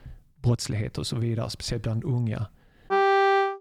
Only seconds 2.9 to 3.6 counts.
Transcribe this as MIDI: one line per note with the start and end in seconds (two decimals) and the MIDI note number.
2.91 3.52 67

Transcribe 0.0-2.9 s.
brottslighet och så vidare. Speciellt bland unga.